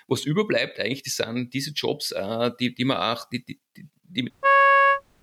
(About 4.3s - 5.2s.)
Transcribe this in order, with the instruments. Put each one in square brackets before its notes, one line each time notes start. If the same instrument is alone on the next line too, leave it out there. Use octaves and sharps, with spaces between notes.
[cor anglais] C#5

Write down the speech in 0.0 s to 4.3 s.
Was überbleibt eigentlich, das sind diese Jobs, äh, die, die man auch, die, die, die,